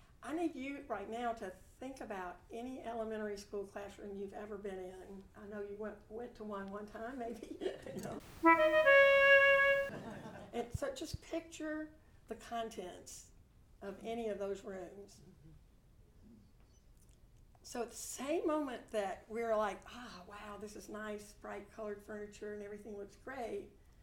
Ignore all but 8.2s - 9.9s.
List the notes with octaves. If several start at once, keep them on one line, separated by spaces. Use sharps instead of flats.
E4
D#5
D#5
C#5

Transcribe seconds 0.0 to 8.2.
I need you right now to think about any elementary school classroom you've ever been in. I know you went, went to one one time, maybe.